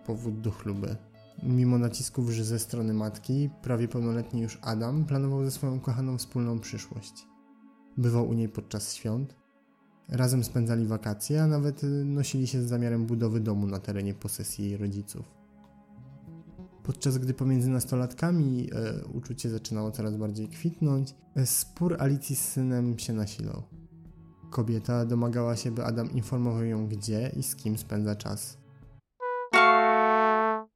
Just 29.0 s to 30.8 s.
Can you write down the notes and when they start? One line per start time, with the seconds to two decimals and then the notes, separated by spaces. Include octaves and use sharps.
29.21 B4
29.53 A3 F#4 F5 C#6